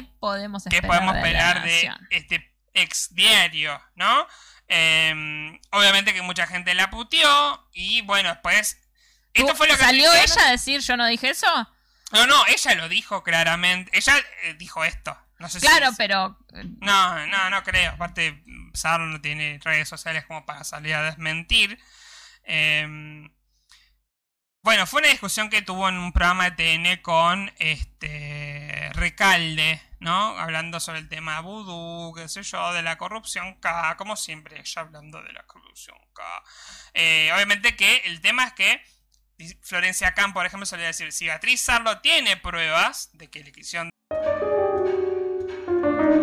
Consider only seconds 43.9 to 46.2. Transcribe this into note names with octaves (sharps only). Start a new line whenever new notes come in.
D#5
D5
G#4
G4
F#4
F4
D4
D#4